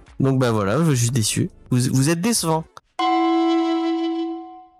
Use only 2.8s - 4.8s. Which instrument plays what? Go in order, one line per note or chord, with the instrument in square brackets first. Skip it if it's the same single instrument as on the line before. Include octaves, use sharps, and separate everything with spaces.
[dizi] E4 [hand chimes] F#5 C6